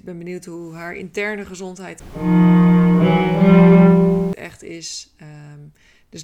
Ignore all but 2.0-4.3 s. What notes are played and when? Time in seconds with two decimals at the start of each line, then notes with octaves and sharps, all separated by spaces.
2.16 D#3 F3
2.97 E3 F#3
3.38 F3 G3